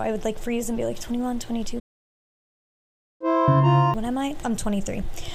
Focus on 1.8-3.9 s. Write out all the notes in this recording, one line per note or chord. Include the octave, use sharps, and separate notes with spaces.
E4 C5
C#3
F4 A#5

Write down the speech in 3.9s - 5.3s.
When am I? I'm 23.